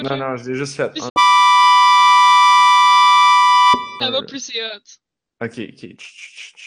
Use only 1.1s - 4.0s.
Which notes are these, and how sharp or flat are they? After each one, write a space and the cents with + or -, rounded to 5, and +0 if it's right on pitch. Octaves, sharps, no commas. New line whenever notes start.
B5 +0 D6 -5